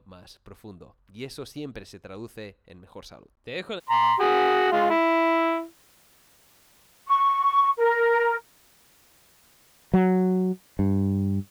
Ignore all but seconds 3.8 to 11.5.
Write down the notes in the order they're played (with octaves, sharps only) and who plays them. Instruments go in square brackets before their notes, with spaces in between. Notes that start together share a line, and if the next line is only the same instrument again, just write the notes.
[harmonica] A#5 C6
F#4 G#4
G#3 F4
E4
[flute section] C#6
A#4
[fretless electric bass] F#3
G2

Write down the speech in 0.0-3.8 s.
más profundo. Y eso siempre se traduce en mejor salud. Te dejo el